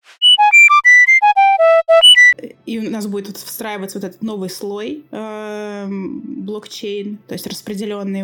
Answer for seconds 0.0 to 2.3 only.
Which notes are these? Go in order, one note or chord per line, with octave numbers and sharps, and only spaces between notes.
F#7
G#5
D7
D6
B6
C7
G#5
G5
E5
E5
F#7
B6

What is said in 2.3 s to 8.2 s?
и у нас будет вот встраиваться вот этот новый слой э, блокчейн, то есть распределенные